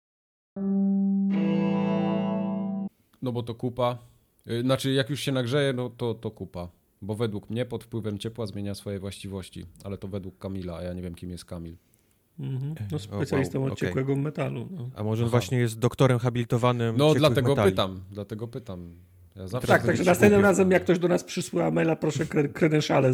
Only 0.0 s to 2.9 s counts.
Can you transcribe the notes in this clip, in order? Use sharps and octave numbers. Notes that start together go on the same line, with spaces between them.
G3
A2 E3